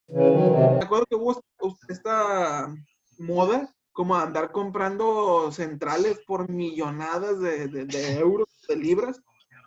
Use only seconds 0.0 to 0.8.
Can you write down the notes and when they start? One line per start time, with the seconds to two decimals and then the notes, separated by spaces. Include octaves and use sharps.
0.11 C#3 E3
0.30 D#3 F#3
0.48 C3 D#3
0.60 F#3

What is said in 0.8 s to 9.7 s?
acuerdo que hubo esta moda como andar comprando centrales por millonadas de, de- de euros, de libras,